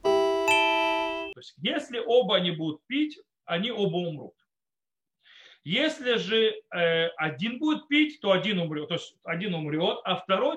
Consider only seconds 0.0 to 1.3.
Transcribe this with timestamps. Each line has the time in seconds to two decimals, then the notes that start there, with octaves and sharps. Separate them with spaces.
0.05 E4 G4
0.48 A5 D7 E7 G7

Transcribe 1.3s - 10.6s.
То есть если оба они будут пить, они оба умрут. Если же э, один будет пить, то один умрет, то есть один умрет, а второй,